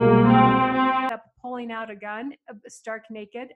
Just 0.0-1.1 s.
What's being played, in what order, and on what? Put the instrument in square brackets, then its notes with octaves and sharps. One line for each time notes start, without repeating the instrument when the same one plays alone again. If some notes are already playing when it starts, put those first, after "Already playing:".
Already playing: [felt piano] C2 B2 G#3 [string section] A#3
[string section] C4
C4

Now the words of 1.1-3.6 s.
up pulling out a gun, uh, stark naked.